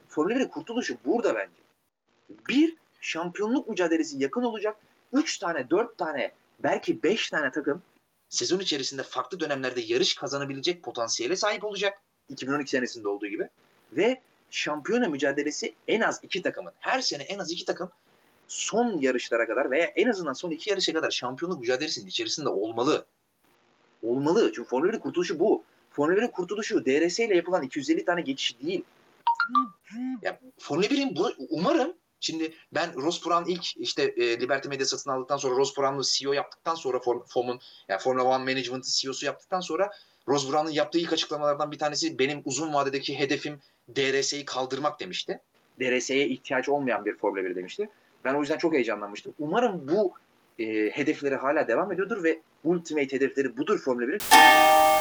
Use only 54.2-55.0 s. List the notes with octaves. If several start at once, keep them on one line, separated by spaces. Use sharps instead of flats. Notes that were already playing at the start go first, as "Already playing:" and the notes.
D#4 F#4 G4 A5